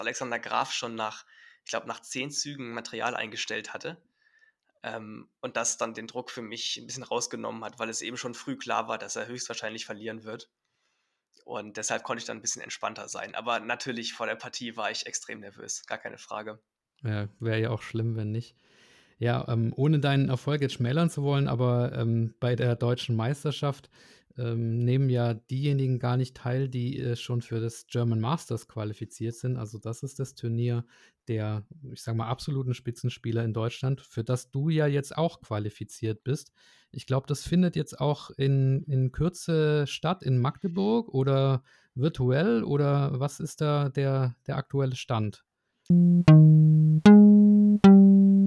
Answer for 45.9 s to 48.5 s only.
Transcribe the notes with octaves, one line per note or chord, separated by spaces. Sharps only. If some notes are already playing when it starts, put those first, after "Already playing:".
Already playing: F3
D#3
G#3
G3